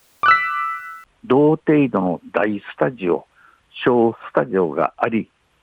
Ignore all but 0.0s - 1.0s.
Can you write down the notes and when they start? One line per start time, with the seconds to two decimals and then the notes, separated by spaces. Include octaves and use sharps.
0.23 D6
0.26 F#6
0.28 E6
0.31 B6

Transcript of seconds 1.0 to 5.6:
同程度の大スタジオ、小スタジオがあり、